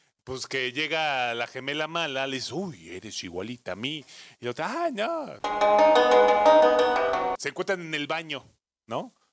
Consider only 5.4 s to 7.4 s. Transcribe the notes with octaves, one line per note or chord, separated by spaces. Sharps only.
G#3
G#3
D#4
B3
G#3
G#3
D#4
B3
B3
C3
F#3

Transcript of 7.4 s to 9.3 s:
Se encuentran en el baño, ¿no?